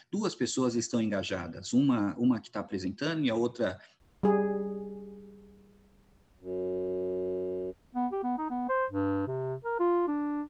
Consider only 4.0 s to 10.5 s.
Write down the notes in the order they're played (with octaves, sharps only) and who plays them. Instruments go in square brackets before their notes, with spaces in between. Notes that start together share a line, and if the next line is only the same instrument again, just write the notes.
[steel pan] G3 G#4
[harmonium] F#2
[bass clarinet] B3
G4
B3
D#4
B3
C5
G2
C3
A#4
F4
D4